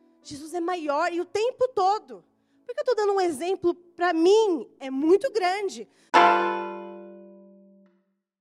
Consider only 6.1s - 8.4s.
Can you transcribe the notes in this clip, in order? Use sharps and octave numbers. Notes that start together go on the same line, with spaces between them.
G3 F4 A4 B4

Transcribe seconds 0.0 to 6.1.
Jesus é maior e o tempo todo. Porque eu estou dando um exemplo para mim, é muito grande.